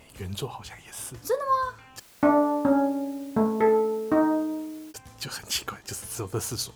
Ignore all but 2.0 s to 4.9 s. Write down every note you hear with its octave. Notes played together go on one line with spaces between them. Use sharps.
D4
C#4
A3
A4
D#4